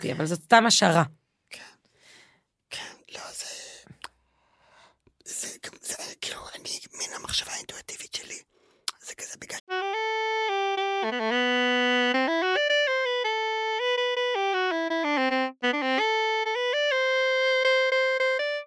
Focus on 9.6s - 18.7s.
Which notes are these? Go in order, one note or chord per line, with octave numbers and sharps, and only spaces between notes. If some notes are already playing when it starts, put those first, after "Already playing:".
F#4
G4
A4
G4
G4
A3
B3
A3
B3
C4
E4
F#4
D5
D5
C5
B4
A4
B4
B4
B4
G4
F#4
E4
E4
D4
C4
C4
B3
D4
C4
A4
A4
B4
D5
C5
C5
C5
C5
D5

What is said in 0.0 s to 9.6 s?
אבל זאת סתם השערה. כן. כן, לא, זה... זה כאילו, אני, מן המחשבה האינטואיטיבית שלי, זה כזה בגלל